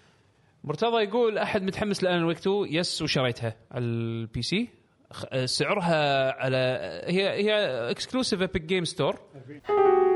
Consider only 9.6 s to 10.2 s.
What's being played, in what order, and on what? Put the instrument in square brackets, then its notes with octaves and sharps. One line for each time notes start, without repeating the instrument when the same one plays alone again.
[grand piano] G#4
G4
F#4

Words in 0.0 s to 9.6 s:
مرتضى يقول أحد متحمس لأن Wake 2 yes وشريتها على ال PC. سعرها على هي هي exclusive Epic Games Store